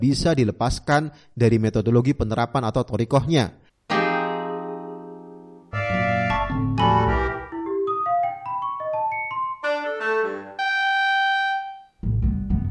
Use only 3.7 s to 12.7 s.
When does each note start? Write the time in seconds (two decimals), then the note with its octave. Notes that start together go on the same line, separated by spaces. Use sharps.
3.90 F3 C4 D#4 G4 G#4
5.73 G#2 D5 E5 F5
5.90 F#2 A#2
6.30 F#1 A5 C#6
6.50 A2 D3 C4
6.78 D#2 A2 F3 G3 F#4 A4 G#5 B5
7.07 B1 E3 G4 A#4
7.52 E4
7.66 G4
7.87 D#6
8.06 F5
8.23 G5
8.46 B5
8.62 C#6
8.80 D#5
8.93 A5
9.12 C#7
9.31 C6
9.63 D4
9.84 A4
9.99 A3
10.22 G2
10.59 G5
12.03 A1
12.22 G3 B3
12.50 F#2 B3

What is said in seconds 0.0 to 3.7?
bisa dilepaskan dari metodologi penerapan atau torikohnya,